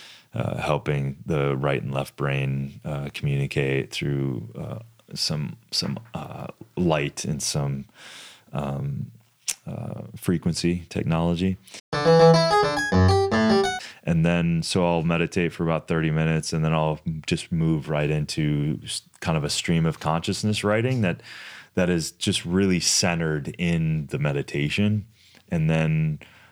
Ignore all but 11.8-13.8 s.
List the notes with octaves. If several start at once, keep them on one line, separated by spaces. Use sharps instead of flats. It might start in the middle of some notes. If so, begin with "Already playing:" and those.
D3
E3
E3
E4
G#4
D3
G#5
F#2
G4
A2
G3
F#5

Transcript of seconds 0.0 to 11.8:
uh, helping the right and left brain uh, communicate through uh, some some uh, light and some um, uh, frequency technology.